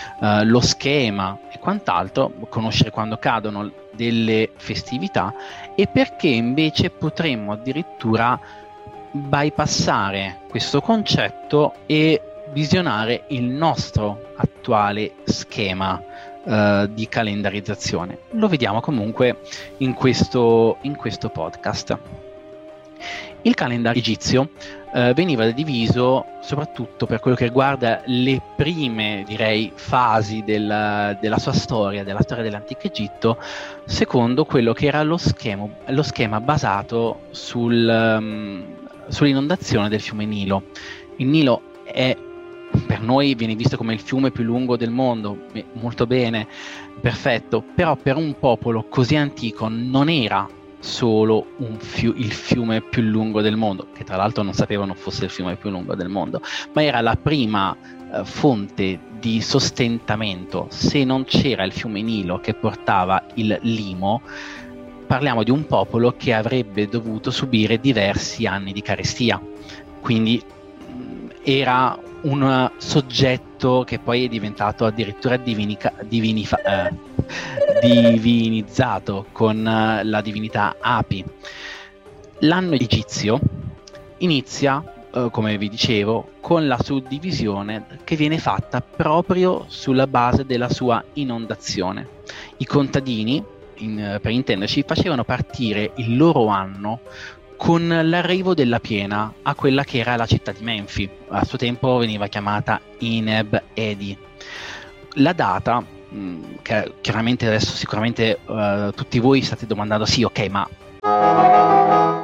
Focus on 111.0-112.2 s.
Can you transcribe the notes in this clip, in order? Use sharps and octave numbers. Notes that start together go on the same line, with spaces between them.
G#2 G#4
E3 G#4
G#2 F#4
E3 G#4
G#2 G4
E3
G#4